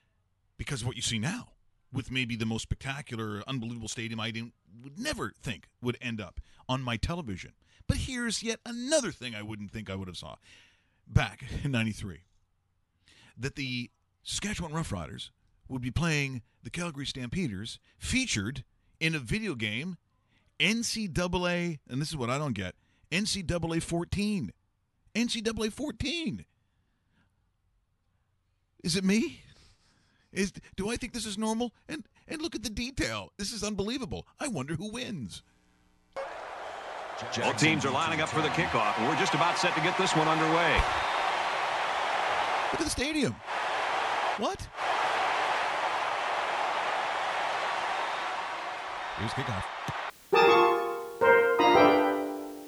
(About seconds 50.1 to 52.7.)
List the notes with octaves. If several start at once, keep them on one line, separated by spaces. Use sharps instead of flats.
G4 G#4 A#4 A5 D6 D#6
F4 C#6
A#4 C5
D4 F4 F5 A#5 B5 D#6
D4 G4 A4 B4 E5 G5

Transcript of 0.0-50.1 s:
because of what you see now with maybe the most spectacular, unbelievable stadium I didn't, would never think would end up on my television. But here's yet another thing I wouldn't think I would have saw back in 93 that the Saskatchewan Roughriders would be playing the Calgary Stampeders featured in a video game NCAA, and this is what I don't get NCAA 14. NCAA 14. Is it me? Is do I think this is normal? And and look at the detail. This is unbelievable. I wonder who wins. All teams are lining up for the kickoff, and we're just about set to get this one underway. Look at the stadium. What? Here's kickoff.